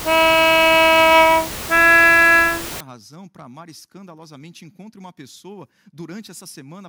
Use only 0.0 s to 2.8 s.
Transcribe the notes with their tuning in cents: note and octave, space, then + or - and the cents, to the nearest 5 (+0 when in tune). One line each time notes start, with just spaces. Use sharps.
E4 -35
E4 +25